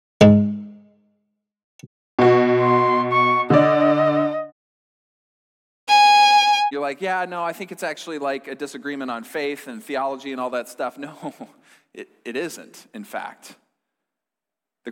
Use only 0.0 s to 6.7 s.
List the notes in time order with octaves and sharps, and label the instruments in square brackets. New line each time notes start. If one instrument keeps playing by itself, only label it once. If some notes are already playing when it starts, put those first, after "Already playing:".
[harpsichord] G#2 G#3
[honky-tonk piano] B2 F#4
[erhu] C6
C#6
[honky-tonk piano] D3 D5 [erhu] D#5
[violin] G#5